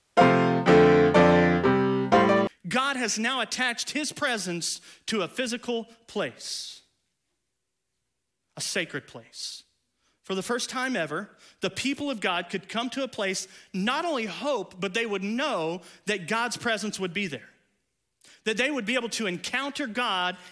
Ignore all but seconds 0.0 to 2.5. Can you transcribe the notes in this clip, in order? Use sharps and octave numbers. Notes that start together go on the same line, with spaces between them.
C3 F3 A3 C5 F5
F2 D3 F3 A3
F2 D3 F3 A4 D5
C3 G3
A2 G3 C5 F5
D5